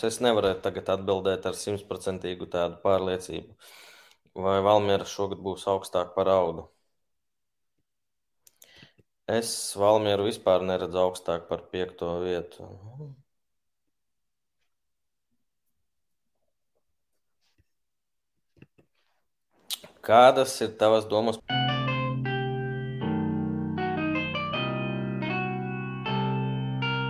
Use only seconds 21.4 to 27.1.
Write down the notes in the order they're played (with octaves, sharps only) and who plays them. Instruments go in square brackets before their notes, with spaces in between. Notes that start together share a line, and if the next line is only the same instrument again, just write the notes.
[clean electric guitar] D2 C3 F#5
D5
C5
G4
F#2 D#3 A3
F#4
D#4
C5
D5
C2 A#2 G3 D#5
D#4
F#4
C2 C3 G3 A4
A#4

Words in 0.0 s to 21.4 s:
Es nevarētu tagad atbildēt ar simtprocentīgu tādu pārliecību, vai Valmiera šogad būs augstāk par audu. Es Valmieru vispār neredzu augstāk par piekto vietu. Kādas ir tavas domas